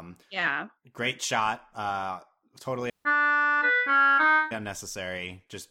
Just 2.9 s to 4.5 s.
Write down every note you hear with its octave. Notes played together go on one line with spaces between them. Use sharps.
D4
B4
C#4
D#4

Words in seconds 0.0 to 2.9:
Um, Yeah. great shot. Uh, totally